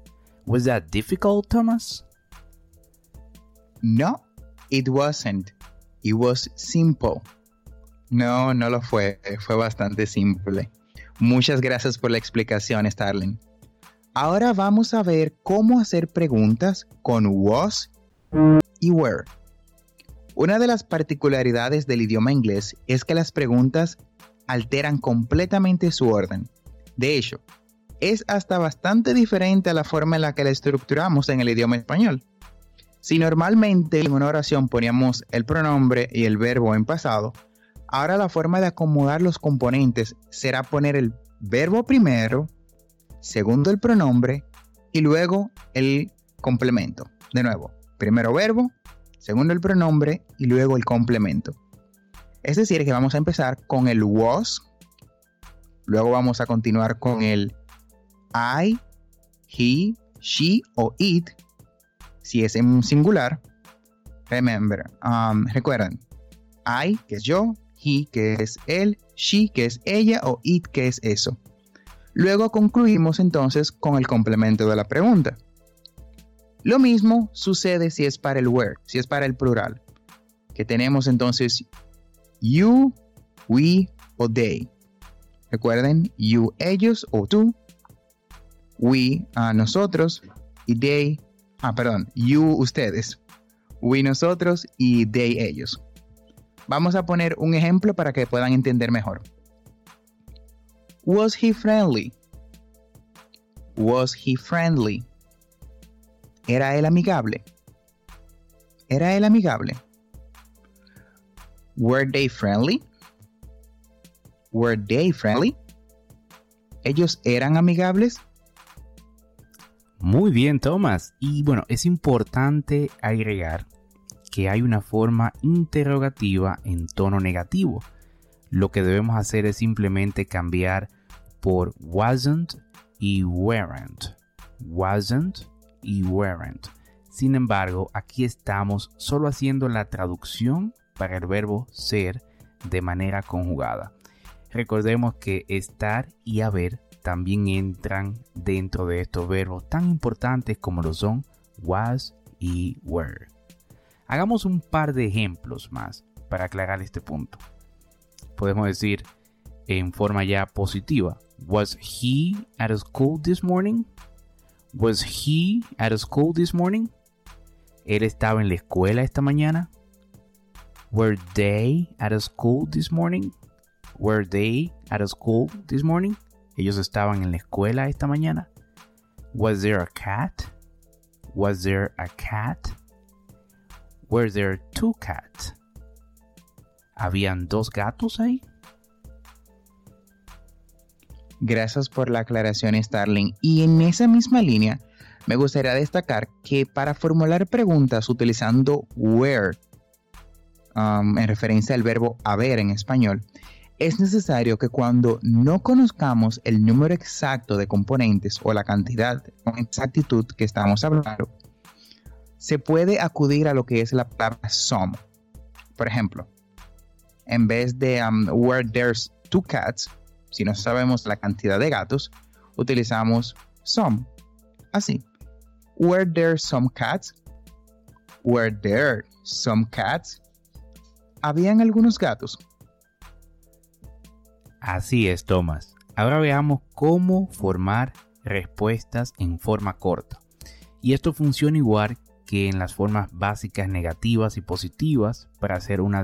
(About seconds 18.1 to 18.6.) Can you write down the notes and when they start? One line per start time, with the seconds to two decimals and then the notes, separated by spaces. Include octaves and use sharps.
18.35 D#3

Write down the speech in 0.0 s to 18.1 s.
Was that difficult, Thomas? No, it wasn't. It was simple. No, no lo fue. Fue bastante simple. Muchas gracias por la explicación, Starling. Ahora vamos a ver cómo hacer preguntas con was